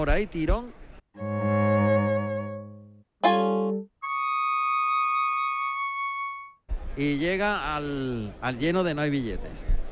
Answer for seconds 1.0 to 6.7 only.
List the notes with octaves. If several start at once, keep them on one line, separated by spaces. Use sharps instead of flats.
G#2 C#5
G3 C#4 F4 A4 G#5
C#6 D#6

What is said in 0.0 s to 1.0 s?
hora hay tirón